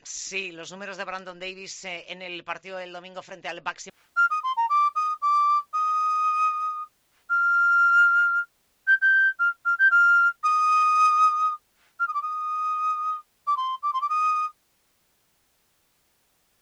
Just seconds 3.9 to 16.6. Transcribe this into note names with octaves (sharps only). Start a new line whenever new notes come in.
F6
D#6
C6
A#5
D6
D#6
D6
D#6
F6
G6
G6
F6
F6
G6
F6
D#6
F6
D#6
D6
D#6
D6
C6
D6
C6
D6
D#6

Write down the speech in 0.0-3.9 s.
Sí, los números de Brandon Davis eh, en el partido del domingo frente al Baxi